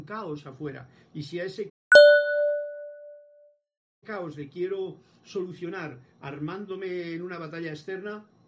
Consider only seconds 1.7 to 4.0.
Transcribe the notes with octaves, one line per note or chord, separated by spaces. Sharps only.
D5 F#6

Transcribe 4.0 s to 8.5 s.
caos le quiero solucionar armándome en una batalla externa,